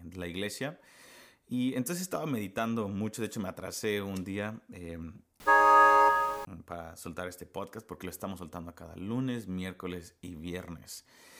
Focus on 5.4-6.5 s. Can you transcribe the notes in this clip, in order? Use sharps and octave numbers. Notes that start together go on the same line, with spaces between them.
D#4 G#4 C#5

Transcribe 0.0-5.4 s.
la iglesia. Y entonces estaba meditando mucho, de hecho me atrasé un día em,